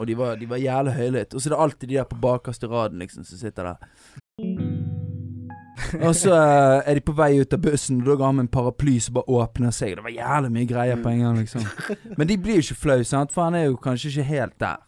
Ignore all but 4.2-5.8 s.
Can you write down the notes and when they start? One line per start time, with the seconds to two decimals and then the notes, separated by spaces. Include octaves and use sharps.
4.39 F#3 A3
4.57 G2 A#2 D3 E3 B3
5.50 G#5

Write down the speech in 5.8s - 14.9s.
Og så eh, er de på vei ut av bussen, og da ga han med en paraply som bare åpner seg. Det var jævlig mye greier på en gang, liksom. Men de blir jo ikke flau, sant, for han er jo kanskje ikke helt der.